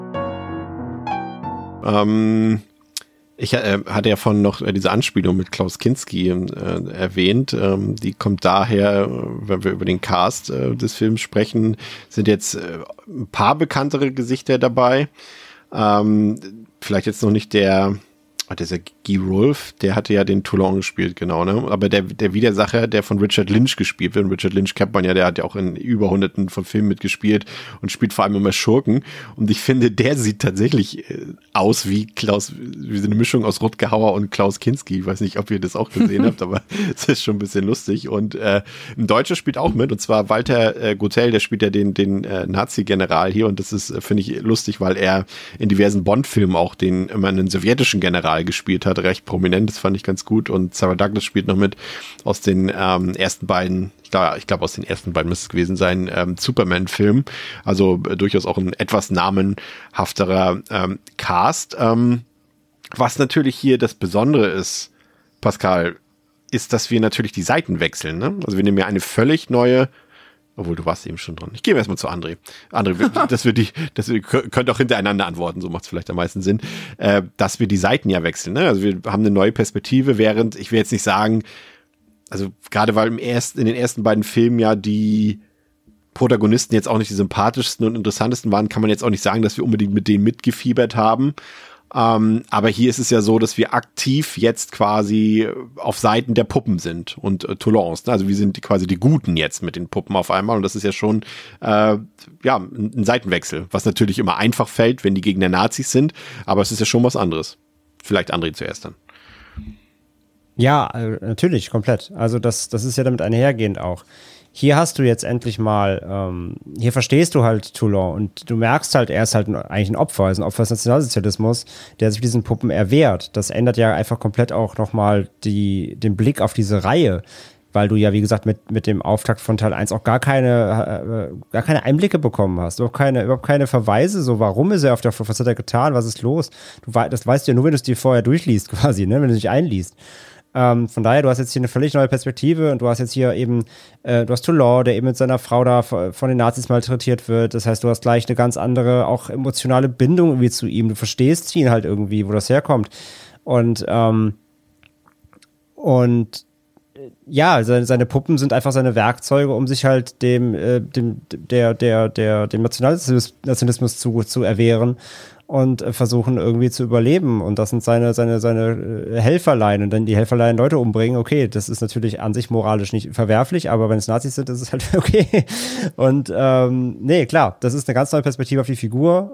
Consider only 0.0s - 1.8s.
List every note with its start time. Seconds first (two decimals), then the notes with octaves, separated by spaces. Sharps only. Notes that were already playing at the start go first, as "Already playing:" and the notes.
Already playing: B2 F#3
0.14 F#1 C#5
0.47 E2
0.79 B2
1.07 G#5
1.11 F#3 G5
1.43 F#1 A5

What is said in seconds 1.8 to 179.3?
Ähm, ich äh, hatte ja von noch äh, diese Anspielung mit Klaus Kinski äh, erwähnt. Ähm, die kommt daher, äh, wenn wir über den Cast äh, des Films sprechen, sind jetzt äh, ein paar bekanntere Gesichter dabei. Ähm, vielleicht jetzt noch nicht der Oh, dieser Guy Rolfe, der hatte ja den Toulon gespielt, genau, ne? Aber der, der Widersacher, der von Richard Lynch gespielt wird, und Richard Lynch kennt man ja, der hat ja auch in über hunderten von Filmen mitgespielt und spielt vor allem immer Schurken. Und ich finde, der sieht tatsächlich äh, aus wie Klaus, wie so eine Mischung aus Rutger Hauer und Klaus Kinski. Ich weiß nicht, ob ihr das auch gesehen habt, aber es ist schon ein bisschen lustig. Und äh, ein Deutscher spielt auch mit, und zwar Walter äh, Gotel, der spielt ja den, den äh, Nazi-General hier. Und das ist, äh, finde ich, lustig, weil er in diversen Bond-Filmen auch den immer einen sowjetischen General gespielt hat, recht prominent. Das fand ich ganz gut. Und Sarah Douglas spielt noch mit aus den ähm, ersten beiden, ich glaube, ich glaube aus den ersten beiden müsste es gewesen sein, ähm, Superman-Film. Also äh, durchaus auch ein etwas namenhafterer ähm, Cast. Ähm, was natürlich hier das Besondere ist, Pascal, ist, dass wir natürlich die Seiten wechseln. Ne? Also wir nehmen ja eine völlig neue obwohl, du warst eben schon dran. Ich gehe erstmal zu André. André, dass wir die, dass wir könnt auch hintereinander antworten, so macht es vielleicht am meisten Sinn, äh, dass wir die Seiten ja wechseln. Ne? Also wir haben eine neue Perspektive, während, ich will jetzt nicht sagen, also gerade weil im ersten, in den ersten beiden Filmen ja die Protagonisten jetzt auch nicht die sympathischsten und interessantesten waren, kann man jetzt auch nicht sagen, dass wir unbedingt mit denen mitgefiebert haben. Ähm, aber hier ist es ja so, dass wir aktiv jetzt quasi auf Seiten der Puppen sind und äh, Toulons. Also wir sind die, quasi die Guten jetzt mit den Puppen auf einmal und das ist ja schon äh, ja ein, ein Seitenwechsel, was natürlich immer einfach fällt, wenn die gegen der Nazis sind, aber es ist ja schon was anderes. Vielleicht André zuerst dann. Ja, äh, natürlich, komplett. Also das, das ist ja damit einhergehend auch hier hast du jetzt endlich mal, ähm, hier verstehst du halt Toulon und du merkst halt, er ist halt eigentlich ein Opfer, er ist ein Opfer des Nationalsozialismus, der sich diesen Puppen erwehrt. Das ändert ja einfach komplett auch nochmal die, den Blick auf diese Reihe, weil du ja, wie gesagt, mit, mit dem Auftakt von Teil 1 auch gar keine, äh, gar keine Einblicke bekommen hast, auch keine, überhaupt keine Verweise, so warum ist er auf der Flucht, was hat er getan, was ist los? Du, das weißt du ja nur, wenn du es dir vorher durchliest, quasi, ne, wenn du dich einliest. Ähm, von daher, du hast jetzt hier eine völlig neue Perspektive und du hast jetzt hier eben, äh, du hast Toulon, der eben mit seiner Frau da von den Nazis malträtiert wird. Das heißt, du hast gleich eine ganz andere, auch emotionale Bindung irgendwie zu ihm. Du verstehst ihn halt irgendwie, wo das herkommt. Und, ähm, und äh, ja, seine, seine, Puppen sind einfach seine Werkzeuge, um sich halt dem, äh, dem, der, der, der, dem Nationalismus zu, zu erwehren und äh, versuchen irgendwie zu überleben. Und das sind seine, seine, seine äh, Helferlein. Und dann die Helferlein Leute umbringen, okay, das ist natürlich an sich moralisch nicht verwerflich, aber wenn es Nazis sind, ist es halt okay. Und ähm, nee, klar, das ist eine ganz neue Perspektive auf die Figur.